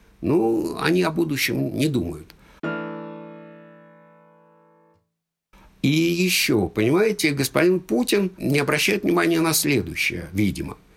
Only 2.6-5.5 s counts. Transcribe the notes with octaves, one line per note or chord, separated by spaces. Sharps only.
E3 A3 D4 F6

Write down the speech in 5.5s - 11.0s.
И еще, понимаете, господин Путин не обращает внимания на следующее, видимо.